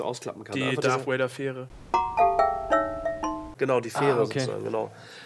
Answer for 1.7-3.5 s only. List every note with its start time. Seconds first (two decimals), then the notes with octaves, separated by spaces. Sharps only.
1.94 F#4 F#5 A#5 C6 D6
2.17 G4 A4 F5 A5
2.39 G#4 E5 G5 E6
2.70 D4 D#4 C#5 E5 E6
3.05 E5
3.23 D#4 C6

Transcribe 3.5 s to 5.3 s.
Genau, die Fähre Ah, okay. sozusagen, genau.